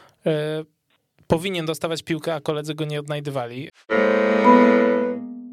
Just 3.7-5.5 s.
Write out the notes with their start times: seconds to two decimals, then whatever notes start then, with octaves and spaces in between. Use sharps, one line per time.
3.90 A2 G#3 A#3 C5
4.44 B3 B4 B5